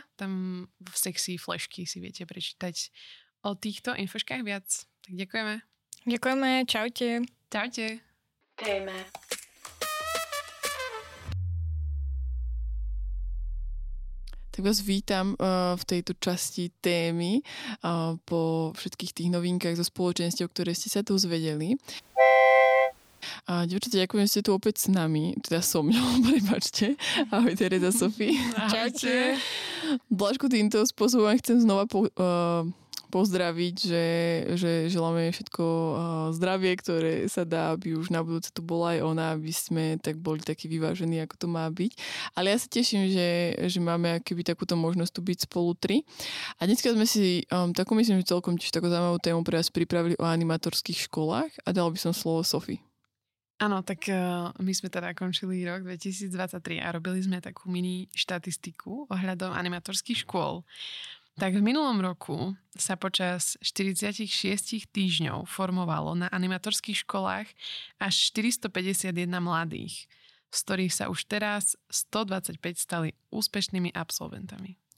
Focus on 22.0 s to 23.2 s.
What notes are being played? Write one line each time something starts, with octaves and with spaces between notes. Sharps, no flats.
C5 E5 G5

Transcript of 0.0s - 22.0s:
Tam v sekcii flešky si viete prečítať o týchto infoškách viac. Tak ďakujeme. Ďakujeme, čaute. Čaute. Téma tak vás vítam uh, v tejto časti témy uh, po všetkých tých novinkách zo spoločenstiev, ktoré ste sa tu zvedeli.